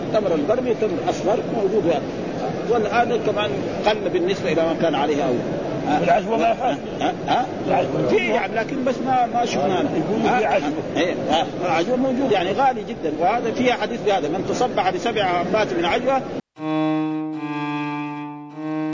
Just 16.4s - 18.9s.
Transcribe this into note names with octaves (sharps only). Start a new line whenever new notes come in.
D#3
D3
D#3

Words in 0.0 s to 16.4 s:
تمر البرمي تمر اصفر موجود. يعني والان كمان قل بالنسبة إلى ما كان عليه أول. العجوه ما يخاف ها؟ في يعني لكن بس ما ما شفنا. يقولوا في عجوه إيه عجوه موجود يعني غالي جدا. وهذا فيها حديث بهذا من تصبح بسبع عبات من عجوة